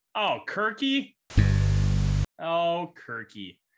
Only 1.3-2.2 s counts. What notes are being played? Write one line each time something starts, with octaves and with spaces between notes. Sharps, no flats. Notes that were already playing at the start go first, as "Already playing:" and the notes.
G1 G2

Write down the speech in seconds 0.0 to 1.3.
Oh, Kirky.